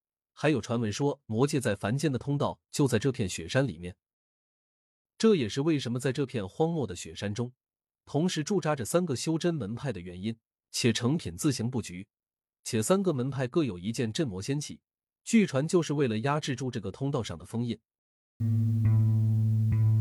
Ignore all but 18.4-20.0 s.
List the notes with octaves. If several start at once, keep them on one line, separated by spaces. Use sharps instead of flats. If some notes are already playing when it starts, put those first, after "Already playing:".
Already playing: A2 A#3
A2
A2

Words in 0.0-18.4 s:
还有传闻说魔界在凡间的通道就在这片雪山里面。这也是为什么在这片荒漠的雪山中，同时驻扎着三个修真门派的原因。且成品自行布局，且三个门派各有一件镇魔仙器，据传就是为了压制住这个通道上的封印。